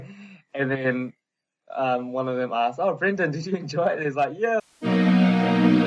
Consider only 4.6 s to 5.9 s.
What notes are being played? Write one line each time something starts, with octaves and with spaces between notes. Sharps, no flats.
B2 F#3 A#3 D#4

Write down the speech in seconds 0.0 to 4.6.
and then um, one of them asked, "Oh, Brendan, did you enjoy it?" And he's like, "Yeah,